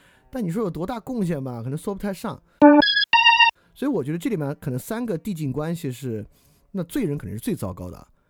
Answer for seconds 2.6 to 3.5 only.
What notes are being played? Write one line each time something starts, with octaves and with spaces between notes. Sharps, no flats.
D4
G#6
A#5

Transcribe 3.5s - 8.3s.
所以我觉得这里面可能三个递进关系是，那罪人肯定是最糟糕的，